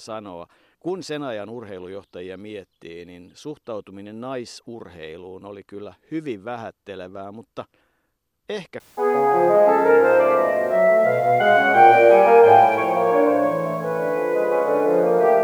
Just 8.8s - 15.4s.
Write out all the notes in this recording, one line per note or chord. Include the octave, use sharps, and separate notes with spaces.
B3 G#4
C#3
F3
G#3
C#4 A4
G#2 A#4
F3 C5
A3 D5
E5
B2 D#5
B2
F#3 E5
A3
B2 F5
B2
G#3 F#5
C#4
A#2 G5
A#2
G3 G#5
A#3
A2 G5
A2
F3 C#5
A#3
D4 C#5
A2 C5
C#5
E3
A3
C#4 B4
D3
F3
G#3
C#4
D3
F3
A#3
A3 G4